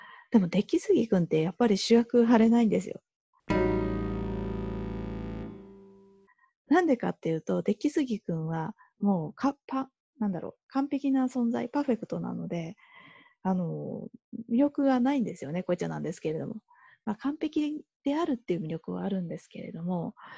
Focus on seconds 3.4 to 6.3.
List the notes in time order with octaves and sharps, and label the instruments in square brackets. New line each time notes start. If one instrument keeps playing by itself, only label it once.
[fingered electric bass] A1 [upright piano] F#3 D#4 [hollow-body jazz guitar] G3